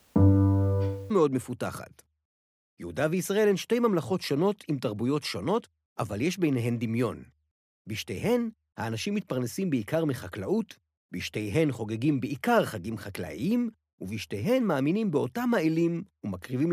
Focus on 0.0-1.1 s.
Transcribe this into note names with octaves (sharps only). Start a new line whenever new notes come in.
G2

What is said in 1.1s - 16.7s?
מאוד מפותחת. יהודה וישראל הן שתי ממלכות שונות עם תרבויות שונות, אבל יש ביניהן דמיון. בשתיהן, האנשים מתפרנסים בעיקר מחקלאות, בשתיהן חוגגים בעיקר חגים חקלאיים, ובשתיהן מאמינים באותם האלים ומקריבים